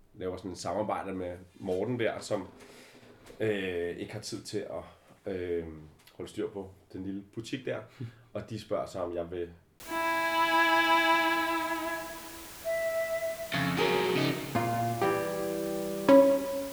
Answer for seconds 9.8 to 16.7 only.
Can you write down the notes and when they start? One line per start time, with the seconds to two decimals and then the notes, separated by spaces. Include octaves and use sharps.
9.90 E4 G#5
12.64 E5
13.54 F2 C#3
13.77 B2 F3 F#3 G#4 A#4
14.15 C#3 D#4
14.55 A#2 F4
15.02 E3 G3 G4
16.09 C#4 B5